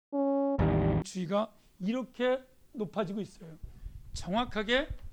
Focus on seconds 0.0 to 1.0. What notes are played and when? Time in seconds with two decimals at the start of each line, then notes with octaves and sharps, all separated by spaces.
0.14 C#4
0.59 A1 E2 D#3 G3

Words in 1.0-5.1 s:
추이가 이렇게 높아지고 있어요. 정확하게